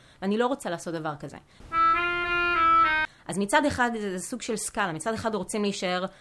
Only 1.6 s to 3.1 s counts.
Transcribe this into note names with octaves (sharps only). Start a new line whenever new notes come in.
E4
F4
F4
E4
D#4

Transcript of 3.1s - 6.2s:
אז מצד אחד זה, סוג של סקאלה, מצד אחד רוצים להישאר